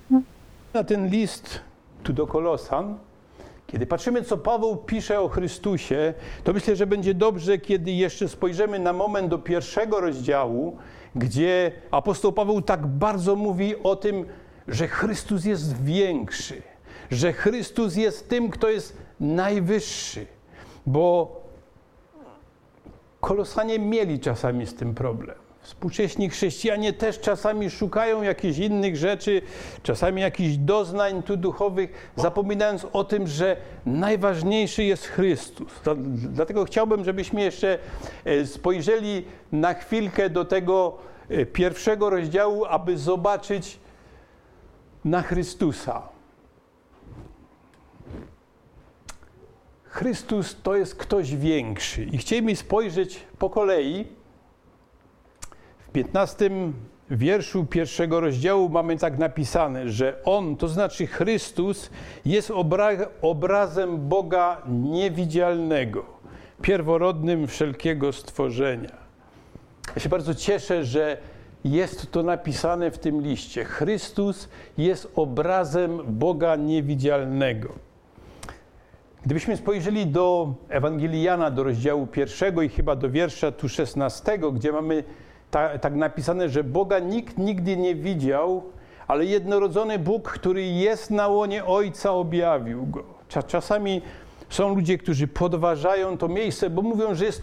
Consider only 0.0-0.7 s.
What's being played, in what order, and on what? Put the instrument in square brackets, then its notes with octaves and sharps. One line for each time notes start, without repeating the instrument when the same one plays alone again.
[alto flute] C4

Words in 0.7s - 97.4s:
na ten list tu do Kolosan, kiedy patrzymy, co Paweł pisze o Chrystusie, to myślę, że będzie dobrze, kiedy jeszcze spojrzymy na moment do pierwszego rozdziału, gdzie apostoł Paweł tak bardzo mówi o tym, że Chrystus jest większy, że Chrystus jest tym, kto jest najwyższy, bo kolosanie mieli czasami z tym problem. Współcześni chrześcijanie też czasami szukają jakichś innych rzeczy, czasami jakichś doznań tu duchowych, zapominając o tym, że najważniejszy jest Chrystus. Dlatego chciałbym, żebyśmy jeszcze e, spojrzeli na chwilkę do tego e, pierwszego rozdziału, aby zobaczyć na Chrystusa. Chrystus to jest ktoś większy. I chcielibyśmy spojrzeć po kolei 15 wierszu pierwszego rozdziału mamy tak napisane, że On, to znaczy Chrystus, jest obra obrazem Boga niewidzialnego, pierworodnym wszelkiego stworzenia. Ja się bardzo cieszę, że jest to napisane w tym liście. Chrystus jest obrazem Boga niewidzialnego. Gdybyśmy spojrzeli do Ewangelii Jana, do rozdziału pierwszego i chyba do wiersza tu szesnastego, gdzie mamy tak, tak napisane, że Boga nikt nigdy nie widział, ale jednorodzony Bóg, który jest na łonie Ojca, objawił go. Czasami są ludzie, którzy podważają to miejsce, bo mówią, że jest